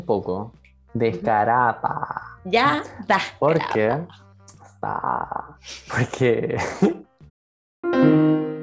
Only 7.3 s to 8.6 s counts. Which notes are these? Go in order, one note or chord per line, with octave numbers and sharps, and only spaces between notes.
F4
C4
D#3